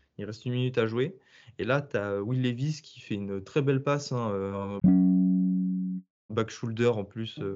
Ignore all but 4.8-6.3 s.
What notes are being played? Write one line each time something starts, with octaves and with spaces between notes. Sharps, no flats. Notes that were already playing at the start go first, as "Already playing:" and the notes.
F#3 C4 C#4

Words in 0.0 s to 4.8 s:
Il reste une minute à jouer. Et là, tu as Will Levis qui fait une très belle passe, hein, euh, un